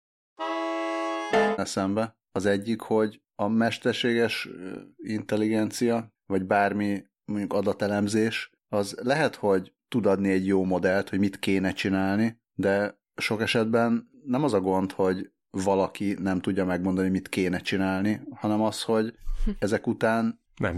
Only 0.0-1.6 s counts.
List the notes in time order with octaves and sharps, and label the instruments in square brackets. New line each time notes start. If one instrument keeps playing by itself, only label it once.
[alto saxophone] E4 [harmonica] G#4 C#5
[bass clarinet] G#3 [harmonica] G#4 B4 E5 [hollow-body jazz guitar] A4 F5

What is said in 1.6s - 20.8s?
eszembe. Az egyik, hogy a mesterséges intelligencia, vagy bármi mondjuk adatelemzés, az lehet, hogy tud adni egy jó modellt, hogy mit kéne csinálni, de sok esetben nem az a gond, hogy valaki nem tudja megmondani, mit kéne csinálni, hanem az, hogy ezek után nem